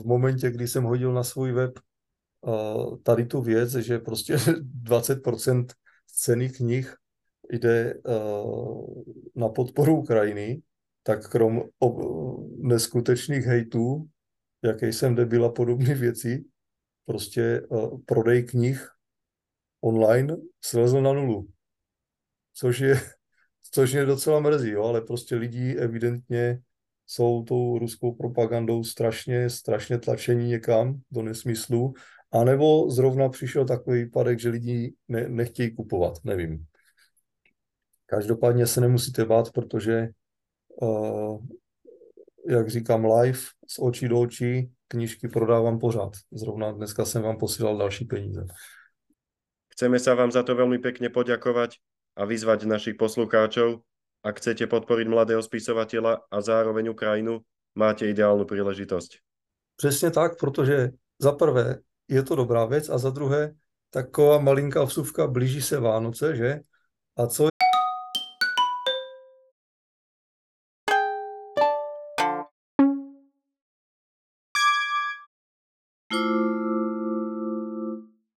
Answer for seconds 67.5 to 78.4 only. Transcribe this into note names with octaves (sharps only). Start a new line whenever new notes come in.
F#5
D#6
G7
F#6
B5
C5
G#4 G5
D5 A5
D3 F3
C#4
D6 G#6
A3 E4 F4 C5 D6 E6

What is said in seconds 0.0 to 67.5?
v momentě, kdy jsem hodil na svůj web uh, tady tu věc, že prostě 20% ceny knih jde uh, na podporu Ukrajiny, tak krom ob, neskutečných hejtů, jaký jsem debil a podobné věci, prostě uh, prodej knih online slezl na nulu. Což je, což je docela mrzí, jo, ale prostě lidi evidentně jsou tou ruskou propagandou strašně, strašně tlačení někam do nesmyslu, anebo zrovna přišel takový výpadek, že lidi ne, nechtějí kupovat, nevím. Každopádně se nemusíte bát, protože, uh, jak říkám, live z očí do očí knížky prodávám pořád. Zrovna dneska jsem vám posílal další peníze. Chceme sa vám za to veľmi pekne poďakovať a vyzvať našich poslucháčov, ak chcete podporiť mladého spisovateľa a zároveň Ukrajinu, máte ideálnu príležitosť. Přesně tak, protože za prvé je to dobrá věc a za druhé taková malinká vsuvka, blíží se Vánoce, že? A co